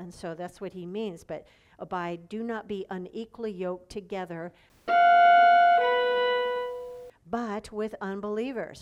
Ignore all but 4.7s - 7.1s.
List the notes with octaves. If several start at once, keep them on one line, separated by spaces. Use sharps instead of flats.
F5 F#5
B4 B5